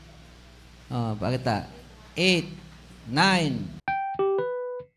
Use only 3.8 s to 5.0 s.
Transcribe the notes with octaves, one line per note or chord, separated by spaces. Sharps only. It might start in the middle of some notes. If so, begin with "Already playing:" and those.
G5
G4
B4